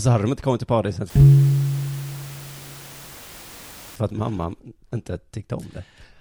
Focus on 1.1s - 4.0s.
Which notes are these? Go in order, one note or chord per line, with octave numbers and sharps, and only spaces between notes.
C#3 E4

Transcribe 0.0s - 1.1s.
så hade de inte kommit till paradiset